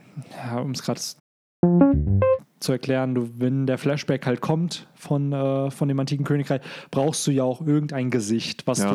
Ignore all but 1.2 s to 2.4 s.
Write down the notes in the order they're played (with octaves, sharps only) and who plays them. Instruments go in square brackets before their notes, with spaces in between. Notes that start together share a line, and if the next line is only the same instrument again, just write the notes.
[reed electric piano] F3
C#4
D2
G2
C5